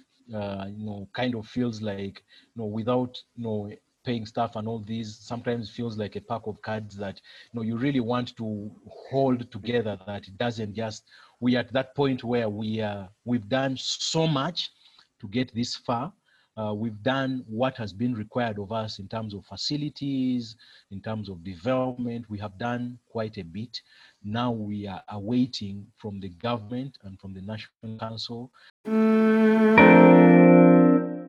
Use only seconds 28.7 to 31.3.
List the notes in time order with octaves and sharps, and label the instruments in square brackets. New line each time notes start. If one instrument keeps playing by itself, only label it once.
[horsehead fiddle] A3
[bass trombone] F3 [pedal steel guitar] C4 D4 A#4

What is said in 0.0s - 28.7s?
uh, you know kind of feels like you know without you know paying staff and all these sometimes feels like a pack of cards that you know you really want to hold together that it doesn't just we at that point where we uh, we've done so much to get this far uh, we've done what has been required of us in terms of facilities, in terms of development. We have done quite a bit. Now we are awaiting from the government and from the National Council,